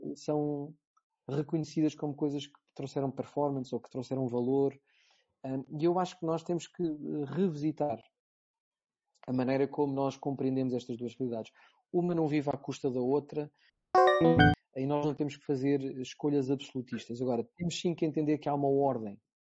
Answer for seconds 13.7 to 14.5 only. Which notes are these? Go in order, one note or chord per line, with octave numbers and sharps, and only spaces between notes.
F#4 C5
D5 A#6
E3 B3
A1 E2 D3 F#5 G6